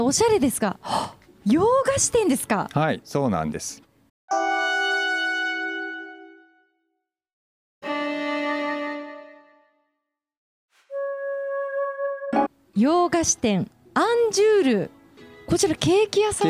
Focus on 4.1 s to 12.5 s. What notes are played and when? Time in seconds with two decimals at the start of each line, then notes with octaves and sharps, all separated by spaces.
4.31 E4 G4 F#5
7.84 D4 D#5
10.91 C#5
12.33 C#4 D4 E4 G#5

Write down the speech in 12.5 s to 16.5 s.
洋菓子店。アンジュール。こちらケーキ屋さん？